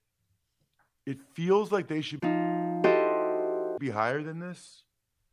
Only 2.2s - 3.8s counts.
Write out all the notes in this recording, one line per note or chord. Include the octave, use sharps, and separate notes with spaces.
F3 D#4
E4 F#4 G4 A4 C5 D#5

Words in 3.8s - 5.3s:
be higher than this.